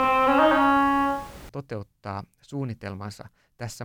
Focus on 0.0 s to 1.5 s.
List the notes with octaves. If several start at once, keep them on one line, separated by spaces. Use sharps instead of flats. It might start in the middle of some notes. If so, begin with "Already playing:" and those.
Already playing: C4
C#4
D#4
C#4